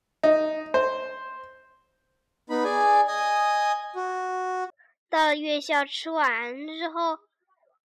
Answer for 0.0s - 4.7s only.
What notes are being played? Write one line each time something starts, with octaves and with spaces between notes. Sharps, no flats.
D#4
C5
B3 D#4 B5
G#4 D5 G#5
D#5 G#5 D#6
F#4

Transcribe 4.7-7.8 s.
到了月校吃完之后，